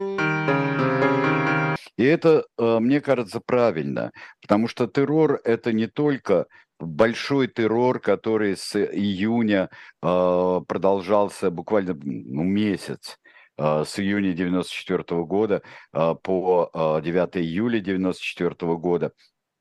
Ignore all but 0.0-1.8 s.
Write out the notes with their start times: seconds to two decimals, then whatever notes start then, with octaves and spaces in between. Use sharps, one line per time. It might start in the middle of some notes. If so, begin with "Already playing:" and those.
Already playing: G3
0.18 D#3
0.48 C#3
0.79 C3
1.02 C#3
1.24 D#3
1.46 D#3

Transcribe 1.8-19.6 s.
И это, мне кажется, правильно, потому что террор– это не только большой террор, который с июня продолжался буквально ну, месяц. А, с июня 94 года а, по 9 а, июля 94 года,